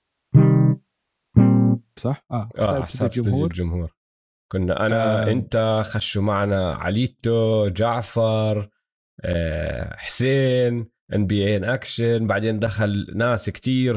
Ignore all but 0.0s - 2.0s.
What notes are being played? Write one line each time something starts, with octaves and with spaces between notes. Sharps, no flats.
C3 D#3 G3
A#2 G3 C4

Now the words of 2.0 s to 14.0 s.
صح؟ آه حساب, آه حساب استوديو الجمهور. كنا أنا آه. أنت خشوا معنا عليتو جعفر آه حسين NBA in Action بعدين دخل ناس كتير